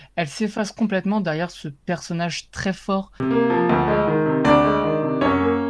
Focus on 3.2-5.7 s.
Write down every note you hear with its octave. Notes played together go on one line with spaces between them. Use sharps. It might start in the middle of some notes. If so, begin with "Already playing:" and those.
Already playing: C3
A#3
F3
D2
G#3
D#3
C3
D2 D4 D5
G#3
D#3
C3
F#2 C#4 C#5
A#3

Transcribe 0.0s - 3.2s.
Elle s'efface complètement derrière ce personnage très fort